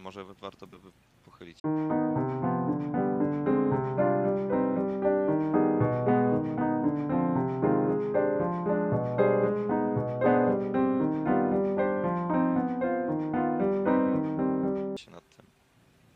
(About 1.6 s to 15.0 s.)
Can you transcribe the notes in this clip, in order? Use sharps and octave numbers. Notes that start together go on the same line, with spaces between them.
D#3
B3 D#4
C3
F3 B3
D3
G3 B3
D3
G#3 C4
C3
G3 D4 F4
G3
C4 D#4 B4
G3
D4 G4
D#3
G3 B3 D#4 G#4
B2
G#3 B3
D#3
B3 D#4
D3
F3 C4
C3
D#3 G#3 C4 F4
G#3
D4 G4 C5
F3
G#3 D4
B2
G3 D4 G#4 C5
G#3
B3 D#4
B2
B3 D4 G#4 C5
G3
C4 G4
D#3
G3 B3 F4
G3
D4 G4 C5
F3
C4 D#4
B3
F4 C5
D#3
B3 F4
G3
C4 D#4 G4 B4
D#3
G3 C4
G3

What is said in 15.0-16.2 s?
się nad tym.